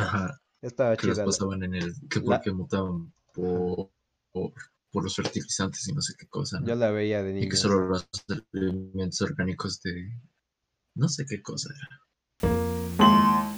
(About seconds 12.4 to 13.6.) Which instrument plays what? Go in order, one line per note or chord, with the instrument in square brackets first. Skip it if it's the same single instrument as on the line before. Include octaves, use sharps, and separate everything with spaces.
[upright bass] F2 F3 [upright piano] A#3
[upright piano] D#2 F#7 [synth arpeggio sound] G#3 E4 [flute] C6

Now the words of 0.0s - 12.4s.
Ajá, Estaba que los chida. la- pasaban en el. que la- porque mutaban por, por, por los fertilizantes y no sé qué cosa. ¿no? Yo la veía de Y niño. que solo los elementos orgánicos de. No sé qué cosa era.